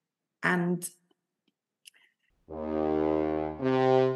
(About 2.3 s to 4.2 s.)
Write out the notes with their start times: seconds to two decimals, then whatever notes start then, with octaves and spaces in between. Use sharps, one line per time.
2.50 D#2
3.60 C3